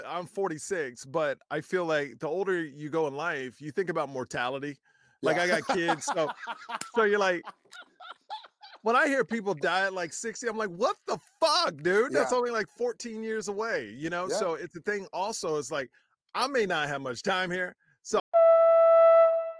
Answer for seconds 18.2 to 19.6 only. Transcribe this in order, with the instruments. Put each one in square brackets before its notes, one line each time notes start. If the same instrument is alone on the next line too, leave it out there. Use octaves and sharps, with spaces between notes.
[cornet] E5